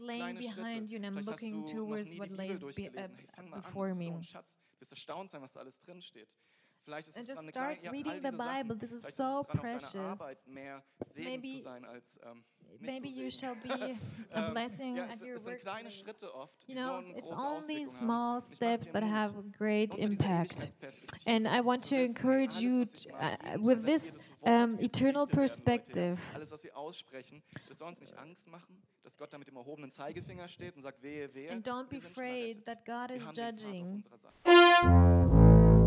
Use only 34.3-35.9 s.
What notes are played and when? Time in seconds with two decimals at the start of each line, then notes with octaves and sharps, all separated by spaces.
34.48 F4
34.84 F2
35.29 A1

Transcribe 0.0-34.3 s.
laying behind you and I'm looking towards what lays be, uh, before me. Vielleicht ist es reading the kleine, ja, is so precious. mehr Segen maybe, zu sein als ähm, nicht maybe so you shall be a ähm, blessing ja, at your es sind kleine oft, you know, it's only small haben. steps that have great impact. And I want to encourage you to, uh, with this um, eternal perspective. Alles, was wir aussprechen, dass soll uns nicht Angst machen, dass Gott da mit dem erhobenen Zeigefinger steht und sagt, wehe, wehe. And don't be afraid that God is judging.